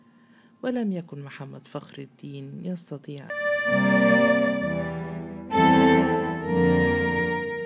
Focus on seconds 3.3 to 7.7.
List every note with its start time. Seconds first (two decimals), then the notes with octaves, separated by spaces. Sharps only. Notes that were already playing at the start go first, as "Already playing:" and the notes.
Already playing: D5
3.67 C3 G3 A#3
4.59 E2 E3 G3
5.52 E2 E3 G3 C4 A4
5.98 A4
6.44 F2 D3 G3 A#3 A#4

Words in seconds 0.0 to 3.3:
ولم يكن محمد فخر الدين يستطيع